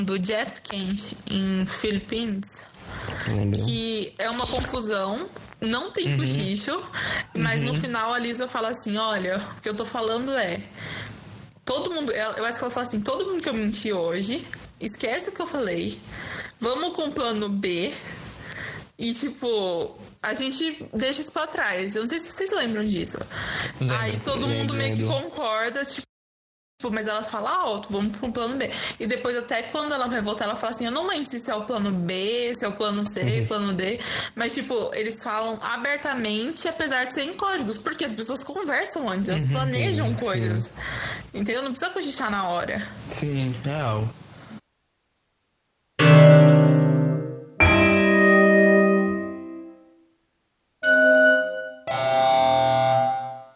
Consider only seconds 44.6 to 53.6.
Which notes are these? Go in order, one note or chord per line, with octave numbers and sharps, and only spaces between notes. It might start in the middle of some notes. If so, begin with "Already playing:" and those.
C3 D#3 D4 C#5 E5
G3 C4 E4 D#5 D7
F#2 C4 D#5 F#6
E5 G5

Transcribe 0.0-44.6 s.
do Jeff Kent em Philippines, Lembra? que é uma confusão, não tem cochicho, mas no final a Lisa fala assim: olha, o que eu tô falando é. Todo mundo, eu acho que ela fala assim: todo mundo que eu menti hoje, esquece o que eu falei, vamos com o plano B. E, tipo, a gente deixa isso pra trás. Eu não sei se vocês lembram disso. Aí todo mundo lembro, meio que concorda, tipo, mas ela fala alto, vamos pro plano B. E depois, até quando ela vai voltar, ela fala assim: Eu não lembro se isso é o plano B, se é o plano C, Uhum. plano D. Mas, tipo, eles falam abertamente, apesar de serem códigos, porque as pessoas conversam antes, Uhum. elas planejam coisas. Entendeu? Não precisa cochichar na hora. Sim, real.